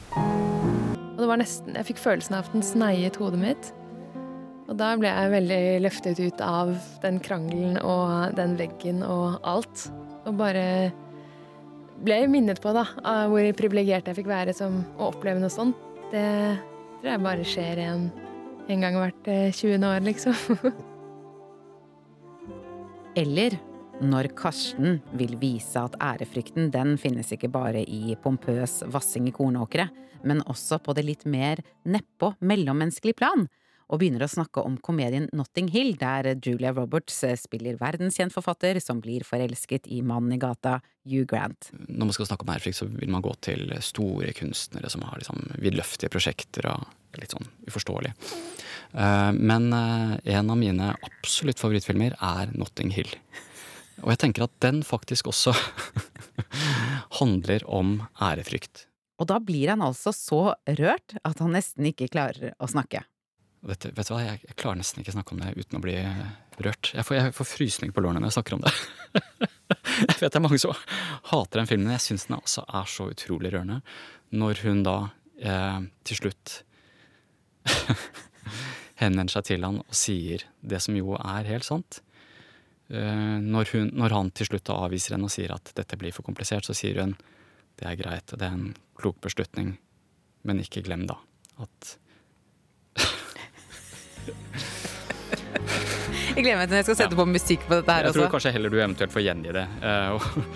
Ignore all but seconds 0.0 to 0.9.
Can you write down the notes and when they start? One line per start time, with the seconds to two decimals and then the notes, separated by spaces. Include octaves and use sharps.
0.12 A#5
0.16 E1 E2 E3 G#3 G#5
0.62 A#1 A#2 G#3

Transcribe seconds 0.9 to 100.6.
Og det var nesten Jeg fikk følelsen av at den sneiet hodet mitt. Og da ble jeg veldig løftet ut av den krangelen og den veggen og alt. Og bare ble minnet på da, av hvor privilegert jeg fikk være som å oppleve noe sånt. Det tror jeg bare skjer en, en gang hvert 20. Eh, år, liksom. Eller når Karsten vil vise at ærefrykten den finnes ikke bare i pompøs vassing i kornåkre, men også på det litt mer nedpå mellommenneskelig plan, og begynner å snakke om komedien Notting Hill, der Julia Roberts spiller verdenskjent forfatter som blir forelsket i mannen i gata, Hugh Grant. Når man skal snakke om ærefrykt, så vil man gå til store kunstnere som har liksom vidløftige prosjekter og litt sånn uforståelig. Eh, men eh, en av mine absolutt favorittfilmer er Notting Hill. Og jeg tenker at den faktisk også handler om ærefrykt. Og da blir han altså så rørt at han nesten ikke klarer å snakke. Vet, vet du hva, jeg, jeg, klarer nesten ikke snakke om det uten å bli rørt. Jeg får, jeg får frysning på lårene når jeg snakker om det. jeg vet det er mange som hater den filmen, men jeg syns den også er så utrolig rørende. Når hun da eh, til slutt henvender seg til han og sier det som jo er helt sant. Eh, når, hun, når, han til slutt avviser henne og sier at dette blir for komplisert, så sier hun det er greit, det er en klok beslutning, men ikke glem da at Jeg gleder meg til når jeg skal sette på musikk på dette her Jeg også. tror kanskje heller du eventuelt får gjengi det. eh,